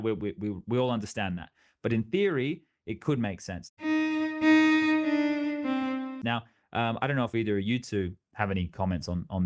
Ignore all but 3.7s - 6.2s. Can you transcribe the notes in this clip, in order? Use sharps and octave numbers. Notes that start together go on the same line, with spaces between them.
D#4
D#4
D4
C4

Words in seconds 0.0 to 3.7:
We, we, we, we all understand that. But in theory, it could make sense.